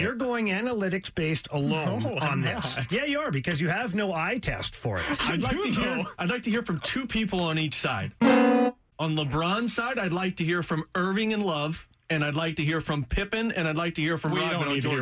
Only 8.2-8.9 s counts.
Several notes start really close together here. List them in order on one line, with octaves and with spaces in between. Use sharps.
A#3 C#4 C5 B3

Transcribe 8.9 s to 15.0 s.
On LeBron's side, I'd like to hear from Irving and Love, and I'd like to hear from Pippen, and I'd like to hear from we Rodman don't need to hear